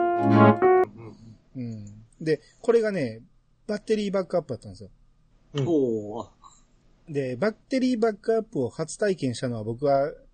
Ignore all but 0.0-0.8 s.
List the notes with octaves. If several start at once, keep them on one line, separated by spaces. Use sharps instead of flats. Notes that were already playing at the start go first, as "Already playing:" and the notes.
Already playing: F4
A2 G#3 C#4
F#4